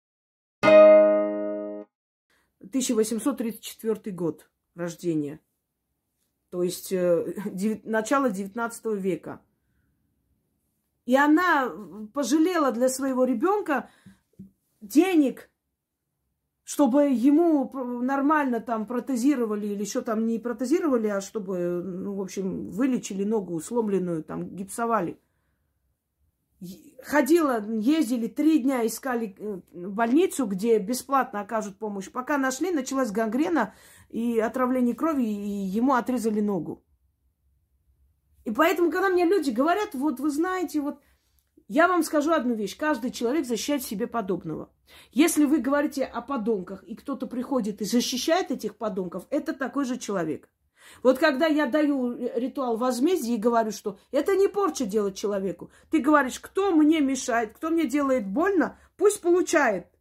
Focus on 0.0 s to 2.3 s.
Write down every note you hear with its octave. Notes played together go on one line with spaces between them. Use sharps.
G#3 D#4 C5 D#5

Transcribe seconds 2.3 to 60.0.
1834 год рождения. То есть э, начало 19 века. И она пожалела для своего ребенка денег, чтобы ему нормально там протезировали или что там не протезировали, а чтобы, ну, в общем, вылечили ногу сломленную, там гипсовали. Ходила, ездили три дня, искали э, больницу, где бесплатно окажут помощь. Пока нашли, началась гангрена и отравление крови, и ему отрезали ногу. И поэтому, когда мне люди говорят, вот вы знаете, вот я вам скажу одну вещь. Каждый человек защищает себе подобного. Если вы говорите о подонках, и кто-то приходит и защищает этих подонков, это такой же человек. Вот когда я даю ритуал возмездия и говорю, что это не порча делать человеку. Ты говоришь, кто мне мешает, кто мне делает больно, пусть получает.